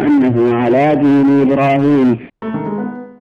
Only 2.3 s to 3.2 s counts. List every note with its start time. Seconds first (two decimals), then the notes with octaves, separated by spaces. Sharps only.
2.42 A3
2.54 D#3
2.66 G#3
2.78 B3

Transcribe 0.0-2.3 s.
أنه على دين إبراهيم.